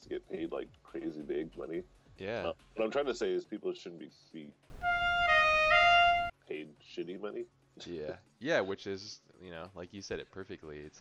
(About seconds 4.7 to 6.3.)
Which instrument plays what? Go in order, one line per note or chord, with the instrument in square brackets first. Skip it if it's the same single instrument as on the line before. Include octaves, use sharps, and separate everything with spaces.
[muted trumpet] F5
D#5
F5